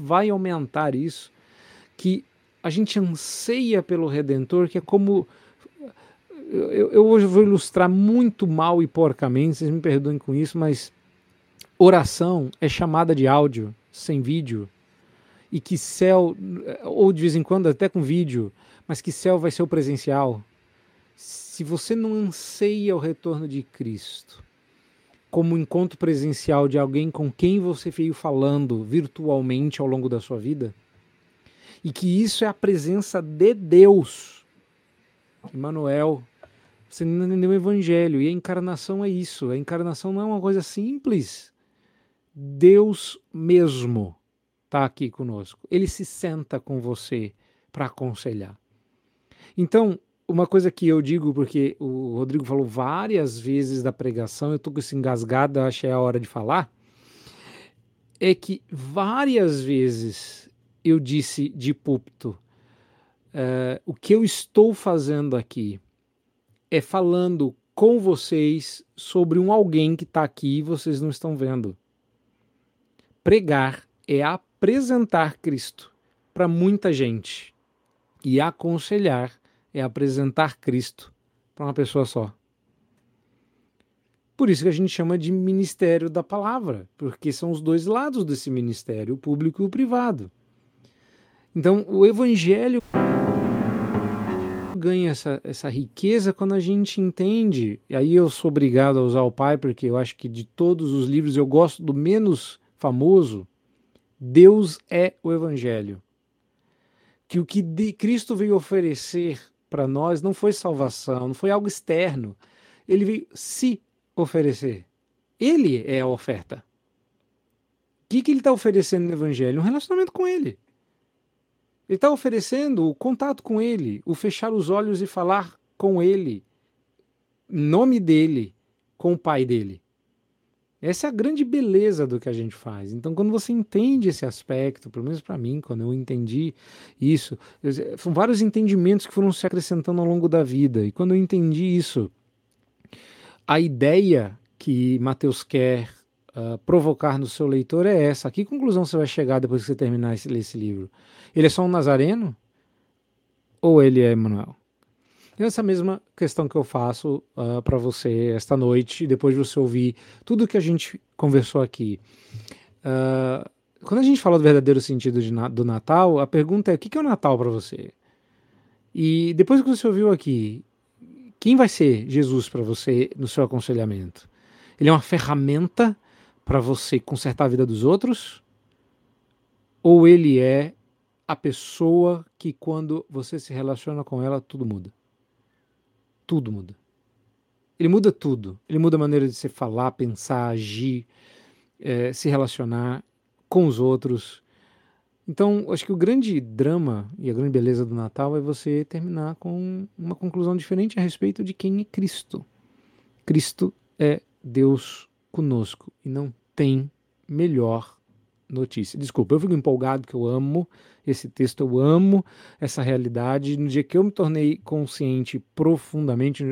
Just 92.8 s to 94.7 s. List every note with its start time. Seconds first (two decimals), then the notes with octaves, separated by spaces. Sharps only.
92.94 B2 D#3 G3 C4 E4
93.11 C#3
93.27 G#2
93.44 A#2
93.60 A2
93.94 G#2
94.27 F#2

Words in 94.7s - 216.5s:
ganha essa, essa riqueza quando a gente entende. E aí eu sou obrigado a usar o Pai, porque eu acho que de todos os livros eu gosto do menos famoso. Deus é o evangelho. Que o que Cristo veio oferecer para nós não foi salvação, não foi algo externo. Ele veio se oferecer. Ele é a oferta. O que, que ele está oferecendo no Evangelho? Um relacionamento com ele. Ele está oferecendo o contato com ele, o fechar os olhos e falar com ele, em nome dele, com o pai dele. Essa é a grande beleza do que a gente faz. Então, quando você entende esse aspecto, pelo menos para mim, quando eu entendi isso, são vários entendimentos que foram se acrescentando ao longo da vida. E quando eu entendi isso, a ideia que Mateus quer uh, provocar no seu leitor é essa. A que conclusão você vai chegar depois que você terminar ler esse livro? Ele é só um nazareno? Ou ele é Emanuel? Essa mesma questão que eu faço uh, ah, para você esta noite, depois de você ouvir tudo que a gente conversou aqui. Uh, quando a gente fala do verdadeiro sentido de, do Natal, a pergunta é: o que é o Natal para você? E depois que você ouviu aqui, quem vai ser Jesus para você no seu aconselhamento? Ele é uma ferramenta para você consertar a vida dos outros? Ou ele é a pessoa que, quando você se relaciona com ela, tudo muda? Tudo muda. Ele muda tudo. Ele muda a maneira de se falar, pensar, agir, é, se relacionar com os outros. Então, acho que o grande drama e a grande beleza do Natal é você terminar com uma conclusão diferente a respeito de quem é Cristo. Cristo é Deus conosco e não tem melhor notícia. Desculpa, eu fico empolgado que eu amo esse texto, eu amo essa realidade. No dia que eu me tornei consciente profundamente,